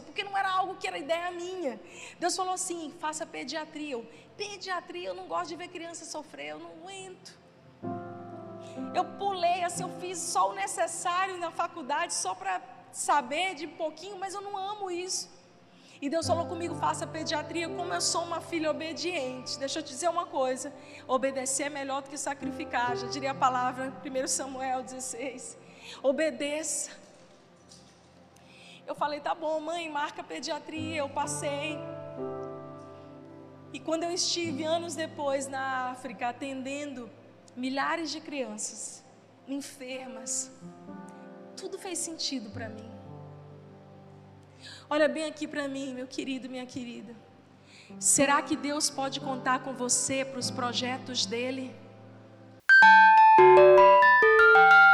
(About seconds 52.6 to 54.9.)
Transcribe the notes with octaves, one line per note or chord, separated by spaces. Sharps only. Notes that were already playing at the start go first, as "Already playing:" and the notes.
G6
A5
A5
F#4
D5
B5
A6
A4
F6
G5
F6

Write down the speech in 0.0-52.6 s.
Porque não era algo que era ideia minha. Deus falou assim: faça pediatria. Eu, pediatria, eu não gosto de ver criança sofrer, eu não aguento. Eu pulei, assim, eu fiz só o necessário na faculdade, só para saber de pouquinho, mas eu não amo isso. E Deus falou comigo: faça pediatria, como eu sou uma filha obediente. Deixa eu te dizer uma coisa: obedecer é melhor do que sacrificar. Já diria a palavra, 1 Samuel 16. Obedeça. Eu falei: tá bom, mãe, marca pediatria. Eu passei. E quando eu estive anos depois na África atendendo milhares de crianças enfermas, tudo fez sentido para mim. Olha bem aqui para mim, meu querido, minha querida. Será que Deus pode contar com você para os projetos dele?